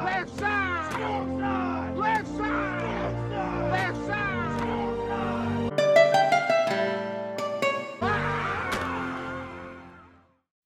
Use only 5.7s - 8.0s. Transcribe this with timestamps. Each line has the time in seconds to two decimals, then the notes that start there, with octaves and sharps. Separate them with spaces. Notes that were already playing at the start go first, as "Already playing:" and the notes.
Already playing: D3 G3
5.78 D5
5.96 E5
6.14 G5
6.32 F5
6.49 E5
6.67 A2 G3
7.38 D5
7.62 C#5